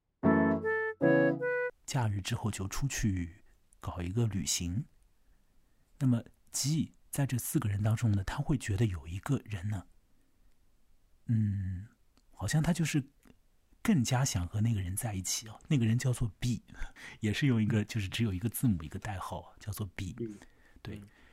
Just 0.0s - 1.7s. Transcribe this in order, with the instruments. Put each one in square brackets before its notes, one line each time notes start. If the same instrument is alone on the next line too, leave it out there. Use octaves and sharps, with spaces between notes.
[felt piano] F#2 E3 A3 E4 [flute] A4
[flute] A4
[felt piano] C#3 E3 B3 E4 [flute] C#5
[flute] B4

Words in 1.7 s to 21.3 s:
假日之后，就出去。搞一个旅行，那么吉在这四个人当中呢，他会觉得有一个人呢，嗯，好像他就是更加想和那个人在一起啊。那个人叫做 B，也是用一个就是只有一个字母一个代号，叫做 B。对，